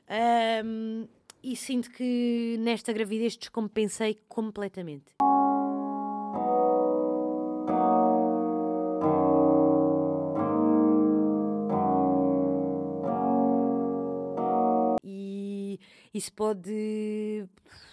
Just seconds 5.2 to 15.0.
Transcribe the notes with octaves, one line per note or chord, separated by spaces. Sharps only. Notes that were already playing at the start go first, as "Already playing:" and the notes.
Already playing: G#3 C#4 F#4
F#3 B3 D#4
F#3 A#3 D#4
F#2 D#3 F#3
G#2 D#3 A#3
F#2 D#3 F#3
C#3 F#3 A#3
F#3 A#3 D#4